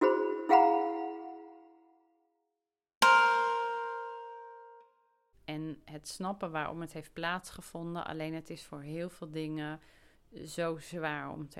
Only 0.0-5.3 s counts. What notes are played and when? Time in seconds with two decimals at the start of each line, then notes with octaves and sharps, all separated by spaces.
0.01 E4 F#4 G#4 C5 B5
0.49 E4 G#4 F5 F#5 A#5 B5
3.02 A#4 C5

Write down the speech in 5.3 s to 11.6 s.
en het snappen waarom het heeft plaatsgevonden. Alleen het is voor heel veel dingen zo zwaar om te